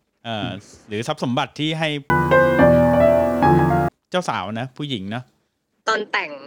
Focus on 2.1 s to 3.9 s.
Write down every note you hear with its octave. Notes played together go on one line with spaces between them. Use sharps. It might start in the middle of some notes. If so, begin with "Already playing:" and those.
Already playing: E2 D3 F3 B4
C5
E2 B2 D5
D5
E5
E2 D3 F3 G#5
G#5
F5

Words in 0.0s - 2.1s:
เอ่อหรือทรัพย์สมบัติที่ให้